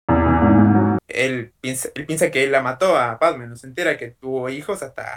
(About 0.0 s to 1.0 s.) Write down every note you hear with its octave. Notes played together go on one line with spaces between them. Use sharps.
E2
E3
G#2
G#2
F#3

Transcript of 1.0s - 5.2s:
él piensa, él piensa que él la mató a Padme, no se entera que tuvo hijos hasta,